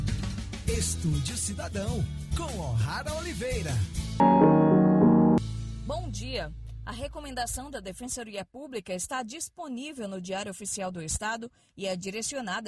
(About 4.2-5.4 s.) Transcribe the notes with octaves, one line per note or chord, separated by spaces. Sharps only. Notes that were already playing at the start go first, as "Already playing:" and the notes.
Already playing: D#2 F#3 C#4 G#5 A#5
D#3
F#3
D#2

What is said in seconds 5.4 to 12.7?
Bom dia. A recomendação da Defensoria Pública está disponível no Diário Oficial do Estado e é direcionada